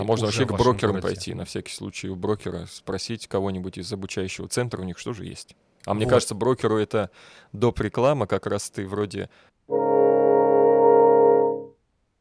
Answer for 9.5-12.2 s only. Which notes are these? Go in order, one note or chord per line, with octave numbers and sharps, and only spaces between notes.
G#2 C#3 A#4